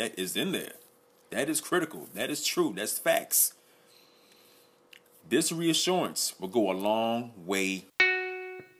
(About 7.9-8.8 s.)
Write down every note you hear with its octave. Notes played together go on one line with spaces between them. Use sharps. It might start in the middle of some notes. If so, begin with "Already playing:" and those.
F#4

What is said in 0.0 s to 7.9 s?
that is in there. That is critical. That is true. That's facts. This reassurance will go a long way